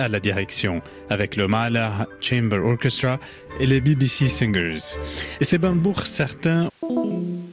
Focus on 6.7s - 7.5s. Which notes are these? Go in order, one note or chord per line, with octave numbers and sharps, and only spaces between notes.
E4
B3
E4
G#3
F3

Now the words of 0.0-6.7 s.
à la direction avec le Mahler Chamber Orchestra et les BBC Singers. Et c'est Bambourg, certains